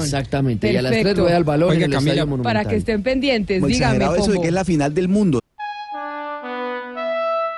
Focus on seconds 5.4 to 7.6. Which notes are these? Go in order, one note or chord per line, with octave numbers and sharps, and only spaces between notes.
G#5
D4
B3
E5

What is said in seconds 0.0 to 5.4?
Exactamente, y a las tres Perfecto. rueda el balón Oiga, en el Camila, Estadio Monumental. Para que estén pendientes, Como dígame. exagerado eso de que es la final del mundo,